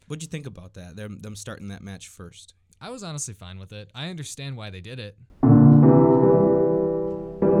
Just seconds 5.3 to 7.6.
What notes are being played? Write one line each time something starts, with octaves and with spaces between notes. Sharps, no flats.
A#2 D3
C3 E3
E3 G3
E3 G3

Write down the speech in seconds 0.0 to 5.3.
What'd you think about that? Them them starting that match first. I was honestly fine with it. I understand why they did it.